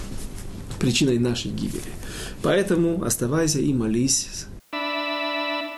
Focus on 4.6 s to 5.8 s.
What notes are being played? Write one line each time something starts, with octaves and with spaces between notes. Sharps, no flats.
D4 E5 B5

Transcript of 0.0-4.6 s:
причиной нашей гибели. Поэтому оставайся и молись